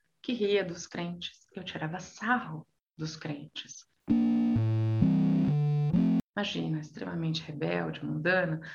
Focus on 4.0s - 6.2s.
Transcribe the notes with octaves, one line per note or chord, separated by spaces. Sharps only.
A#3 D4
A2
E3 G3 C4
D3
F3 A3 C4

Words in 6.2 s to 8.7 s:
Imagina, extremamente rebelde, mundana,